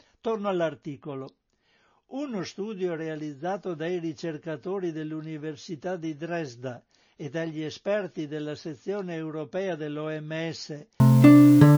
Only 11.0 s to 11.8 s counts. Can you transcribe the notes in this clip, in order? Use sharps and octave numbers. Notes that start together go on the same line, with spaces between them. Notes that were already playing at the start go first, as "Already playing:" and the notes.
Already playing: C3 A3
D4
D3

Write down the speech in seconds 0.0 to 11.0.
torno all'articolo. Uno studio realizzato dai ricercatori dell'Università di Dresda e dagli esperti della sezione europea dell'OMS